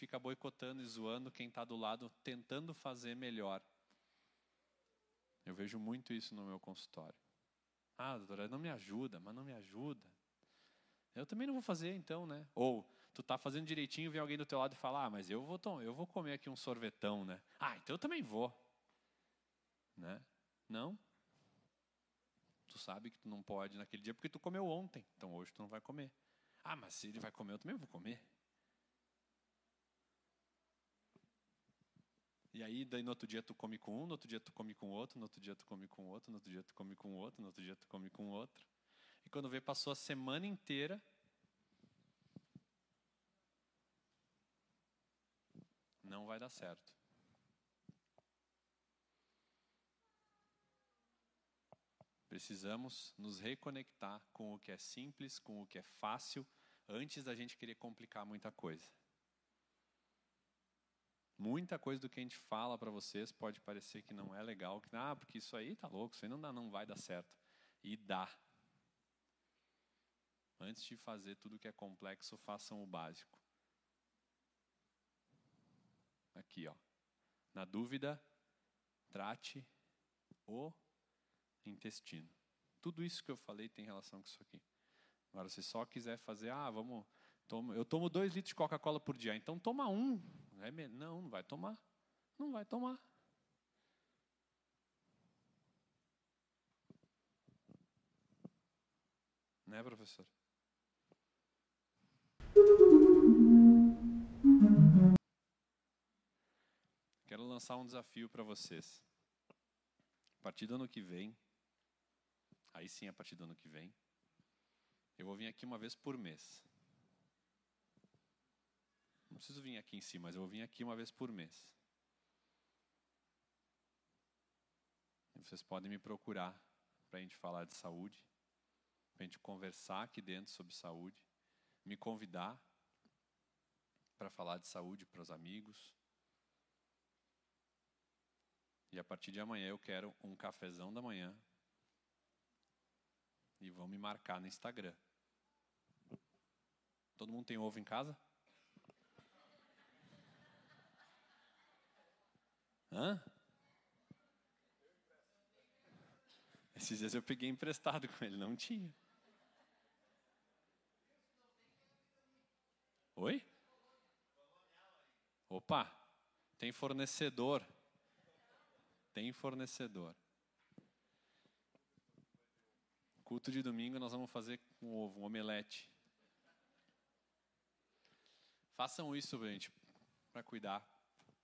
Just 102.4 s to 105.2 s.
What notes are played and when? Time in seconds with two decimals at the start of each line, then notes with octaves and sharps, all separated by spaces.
102.56 G#4
102.67 G#4
102.79 F#4
102.91 D#4
103.02 F#4
103.14 D#4
103.26 A#3
103.38 A#3
104.44 C#4
104.60 G#3
104.76 D#3
104.92 F#3